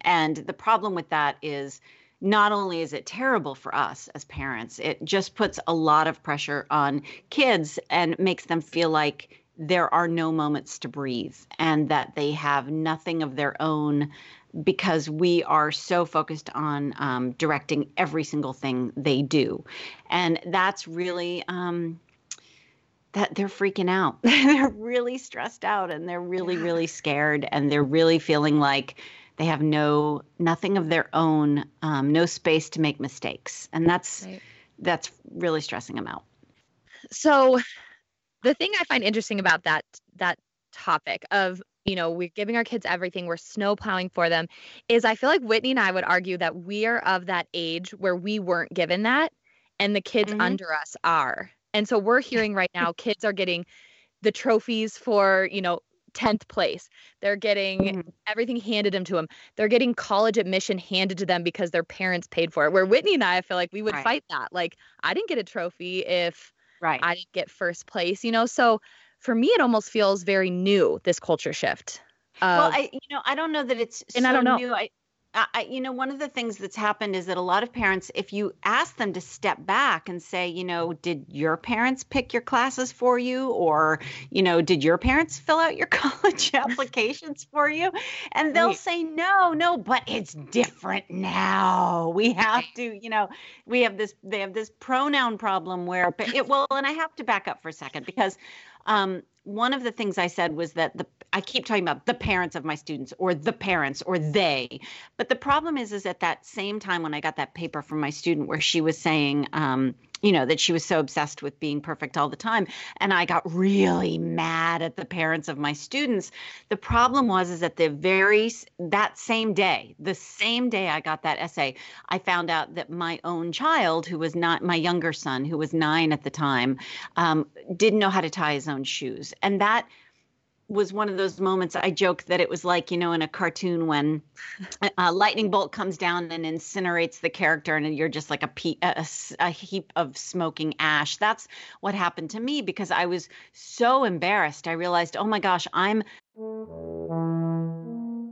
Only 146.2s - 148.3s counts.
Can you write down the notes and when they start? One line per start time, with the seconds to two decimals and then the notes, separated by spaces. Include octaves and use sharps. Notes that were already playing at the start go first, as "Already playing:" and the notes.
146.37 A3
146.66 E2
147.08 E3
147.84 A#3